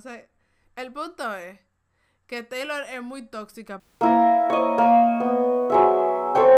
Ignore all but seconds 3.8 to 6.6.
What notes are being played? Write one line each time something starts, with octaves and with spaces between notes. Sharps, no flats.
A#3 E4 A#5
C#5 D#5
A#3
B3
F#3 G#3 E5
A4 C5 C#5 G5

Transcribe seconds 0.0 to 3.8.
O sea, el punto es que Taylor es muy tóxica